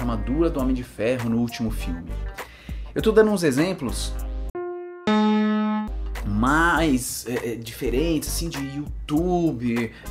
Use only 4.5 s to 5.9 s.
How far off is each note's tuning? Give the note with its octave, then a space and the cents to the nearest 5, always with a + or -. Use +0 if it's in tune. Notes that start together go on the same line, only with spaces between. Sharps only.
F4 +20
G#3 +40